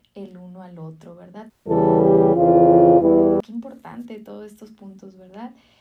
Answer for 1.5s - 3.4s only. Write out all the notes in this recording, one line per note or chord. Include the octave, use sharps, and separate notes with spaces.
E2 C#3 E3 G3 A4
G4
F2 C#3 E3 F4
E2 E3 G3 E4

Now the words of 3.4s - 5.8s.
Qué importante todos estos puntos, ¿verdad?